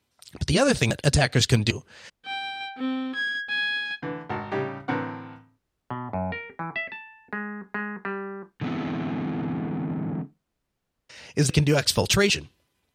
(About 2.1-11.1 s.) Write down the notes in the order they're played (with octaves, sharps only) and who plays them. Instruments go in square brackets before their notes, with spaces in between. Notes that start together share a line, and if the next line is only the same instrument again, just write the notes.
[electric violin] G5
C4
G#6
G#5
[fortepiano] D3 E3
G#1 F#4 A#4 A5
A2 C#3 G3 C#4 D#4 G4
A2 D3 E3 C4 A#4 F#5
[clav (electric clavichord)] B2
F#2
A#4
E3
E5
A5
G#3
G#3
G3
[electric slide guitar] D3 E3 G#3 B3 C4 E4